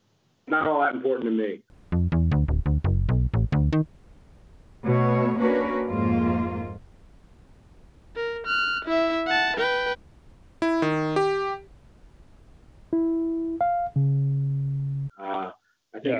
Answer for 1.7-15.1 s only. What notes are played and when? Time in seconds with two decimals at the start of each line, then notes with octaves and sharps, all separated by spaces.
1.92 F2
2.12 E2
2.31 D2
2.48 D1
2.66 D2
2.84 F#1
3.09 B1
3.34 A1
3.52 D2
3.73 D#3
4.86 B2 A3 C#5
5.40 A#3 C#4 D4 F#4 A#4 B4
5.87 F2 G#2 A#3 F4
8.16 A#4
8.47 F6 F#6
8.85 E4 E5
9.27 F#5 A5
9.57 B4 G5
10.62 E4
10.82 D#3
11.16 G4
12.93 E4
13.61 F5
13.96 C#3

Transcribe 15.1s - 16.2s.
Uh, I think yeah.